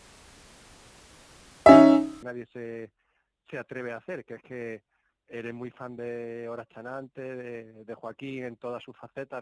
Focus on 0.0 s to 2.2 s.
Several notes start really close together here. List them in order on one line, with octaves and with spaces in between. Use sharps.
E5 C#4 D#4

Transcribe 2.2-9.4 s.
nadie se, se atreve a hacer, que es que eres muy fan de Horas Chanante, de, de Joaquín en todas sus facetas,